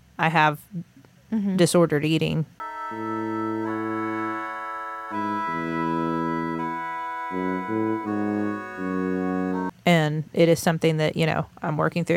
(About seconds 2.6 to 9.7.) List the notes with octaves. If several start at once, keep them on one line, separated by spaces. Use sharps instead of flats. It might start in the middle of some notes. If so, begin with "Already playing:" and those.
Already playing: D#4 A4 E5
A2
E4 A4 C#5 F#5
G#2 E4 B4 E5
E2
E4 B4 F#5
F#2
A2
G#2 B3 F#4 C#5
F#2
A3 D#4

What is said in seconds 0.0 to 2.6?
I have disordered eating,